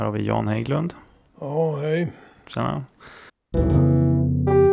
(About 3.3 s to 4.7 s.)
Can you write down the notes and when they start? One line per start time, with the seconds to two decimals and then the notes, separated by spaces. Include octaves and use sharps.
3.54 D#1 B1 E3
3.70 F2 C#3 B3
4.46 G4